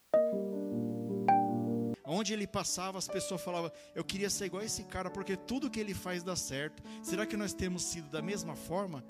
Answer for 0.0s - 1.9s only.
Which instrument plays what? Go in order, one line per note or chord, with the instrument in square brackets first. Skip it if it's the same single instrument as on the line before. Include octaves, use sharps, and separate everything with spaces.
[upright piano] A#3 [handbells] D#5
[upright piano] G3
D4
A#2
A#3
G3
[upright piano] D4 [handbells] G5
[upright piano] A#2
A#3